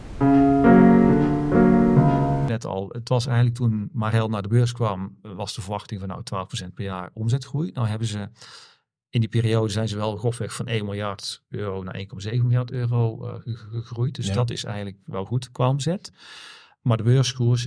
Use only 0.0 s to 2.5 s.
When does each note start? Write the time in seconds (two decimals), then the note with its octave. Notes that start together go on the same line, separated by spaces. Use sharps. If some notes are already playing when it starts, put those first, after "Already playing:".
0.21 C#3
0.64 F#3 A#3
1.09 D3
1.52 F#3 A#3
1.96 C#2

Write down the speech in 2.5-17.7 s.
net al, het was eigenlijk toen Marel naar de beurs kwam, was de verwachting van nou 12% per jaar omzetgroei. Nou hebben ze in die periode zijn ze wel grofweg van 1 miljard euro naar 1,7 miljard euro uh, gegroeid. Dus ja. dat is eigenlijk wel goed qua omzet. Maar de beurskoers